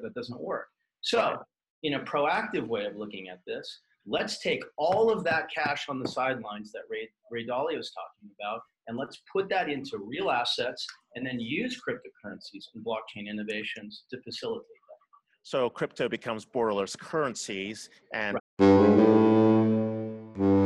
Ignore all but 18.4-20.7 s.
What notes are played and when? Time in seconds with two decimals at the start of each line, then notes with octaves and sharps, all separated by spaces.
18.60 G2
18.78 G#2
18.96 A2
20.38 G2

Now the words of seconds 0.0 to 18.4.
That doesn't work. So, in a proactive way of looking at this, let's take all of that cash on the sidelines that Ray, Ray Dalio is talking about, and let's put that into real assets, and then use cryptocurrencies and blockchain innovations to facilitate so crypto becomes borderless currencies, and right.